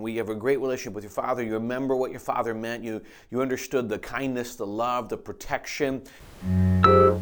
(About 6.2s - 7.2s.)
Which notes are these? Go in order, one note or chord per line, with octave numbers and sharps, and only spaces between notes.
F#2
F2 G#2 G4 E6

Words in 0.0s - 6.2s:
We have a great relationship with your father. You remember what your father meant. You, you understood the kindness, the love, the protection,